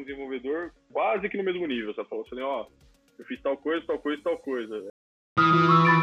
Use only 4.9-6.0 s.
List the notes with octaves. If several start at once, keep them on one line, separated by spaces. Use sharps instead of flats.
E3 D#6 F6
E3 F4
C#6 E6
B5 A6 D7